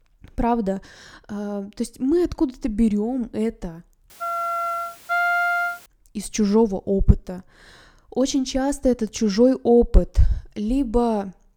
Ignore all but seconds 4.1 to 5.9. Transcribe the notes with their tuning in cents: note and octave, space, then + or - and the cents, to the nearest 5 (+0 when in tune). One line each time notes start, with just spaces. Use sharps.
F5 -40
F5 +0